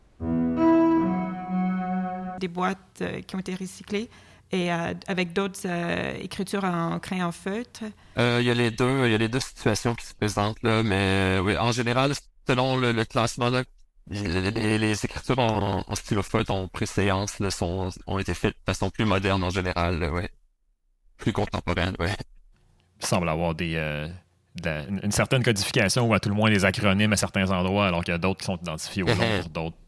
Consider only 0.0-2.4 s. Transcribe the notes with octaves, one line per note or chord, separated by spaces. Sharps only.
E2
E4
F#3
F#3